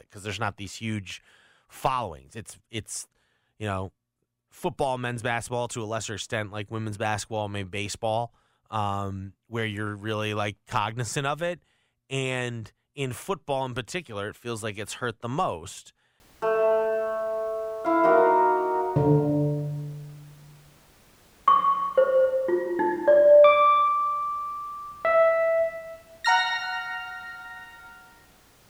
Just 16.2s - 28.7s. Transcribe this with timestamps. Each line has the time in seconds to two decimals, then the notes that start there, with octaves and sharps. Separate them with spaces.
16.42 A3
17.84 E4 F5
18.04 A#3 D#4 F#4 A#5
18.96 D3
21.48 C#6
21.98 C5
22.48 F4
22.79 D#4
23.08 D5
23.44 D6
25.05 E5
26.24 F#5 A#5 F6 A#6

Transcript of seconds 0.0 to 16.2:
it because there's not these huge followings. It's, it's, you know, football, men's basketball to a lesser extent, like women's basketball, maybe baseball, um, where you're really like cognizant of it. And in football in particular, it feels like it's hurt the most.